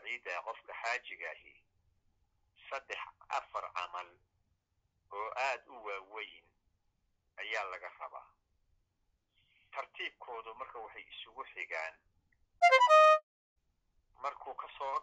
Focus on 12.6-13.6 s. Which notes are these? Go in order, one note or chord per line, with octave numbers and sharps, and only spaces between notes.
F5
C5
B5
D#5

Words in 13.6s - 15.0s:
markuu ka soo